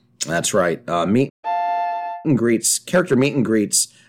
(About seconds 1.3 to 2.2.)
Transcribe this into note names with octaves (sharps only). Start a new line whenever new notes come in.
F5 A5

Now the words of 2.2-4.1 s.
and greets, character meet and greets